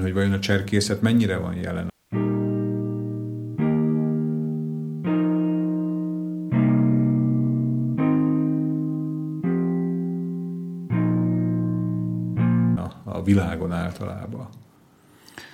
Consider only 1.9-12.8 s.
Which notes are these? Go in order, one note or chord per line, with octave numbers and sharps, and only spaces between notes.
A#2 G3 D#4 G4 A#4
D#3 A#3 G4 A#4
F3 D#4 A#4
C3 G3 A#3 D#4
D#3 C4 D#4 A#4
F3 C4 G4
A#2 F3 D#4
A#2 F3 A#3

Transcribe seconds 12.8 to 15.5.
a, a világon általában.